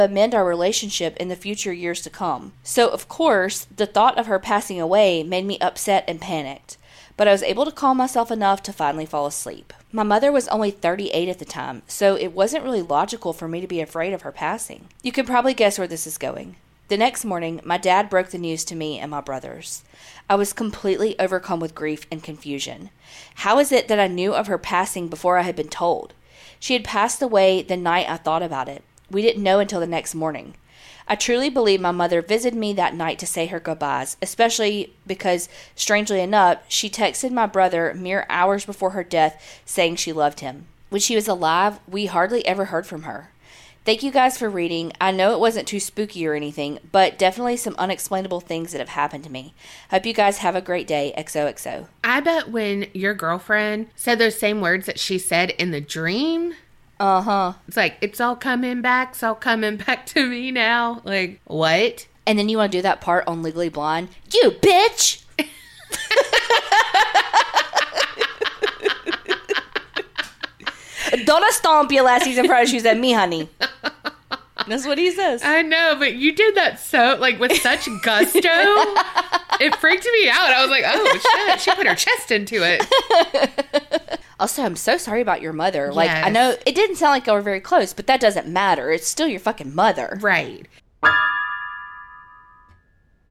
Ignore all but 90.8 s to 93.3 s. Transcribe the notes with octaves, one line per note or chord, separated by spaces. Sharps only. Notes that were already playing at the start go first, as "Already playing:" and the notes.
B5 D6 D#6 F6 G#6 A6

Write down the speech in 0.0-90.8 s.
amend our relationship in the future years to come. So, of course, the thought of her passing away made me upset and panicked but I was able to calm myself enough to finally fall asleep. My mother was only 38 at the time, so it wasn't really logical for me to be afraid of her passing. You can probably guess where this is going. The next morning, my dad broke the news to me and my brothers. I was completely overcome with grief and confusion. How is it that I knew of her passing before I had been told? She had passed away the night I thought about it. We didn't know until the next morning. I truly believe my mother visited me that night to say her goodbyes, especially because, strangely enough, she texted my brother mere hours before her death saying she loved him. When she was alive, we hardly ever heard from her. Thank you guys for reading. I know it wasn't too spooky or anything, but definitely some unexplainable things that have happened to me. Hope you guys have a great day. XOXO. I bet when your girlfriend said those same words that she said in the dream, Uh huh. it's like, it's all coming back. It's all coming back to me now. Like, what? And then you want to do that part on Legally Blonde? You bitch! Don't stomp your last season of shoes at me, honey. That's what he says. I know, but you did that so, like, with such gusto. it freaked me out. I was like, oh, shit. She put her chest into it. Also, I'm so sorry about your mother. Like, I know it didn't sound like y'all were very close, but that doesn't matter. It's still your fucking mother. Right.